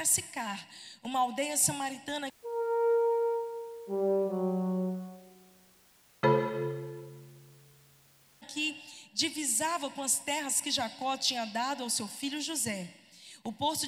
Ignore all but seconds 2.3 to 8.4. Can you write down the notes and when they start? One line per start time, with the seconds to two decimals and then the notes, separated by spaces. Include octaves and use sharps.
2.45 A#4
3.89 G3
4.28 F#3
6.23 C#3 A3 F4 A4 C5 B5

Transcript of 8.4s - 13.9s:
que divisava com as terras que Jacó tinha dado ao seu filho José. O poço